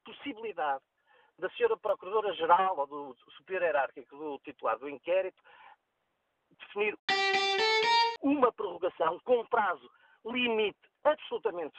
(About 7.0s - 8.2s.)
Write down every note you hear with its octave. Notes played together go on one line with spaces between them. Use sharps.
G4
G4
A4
A#4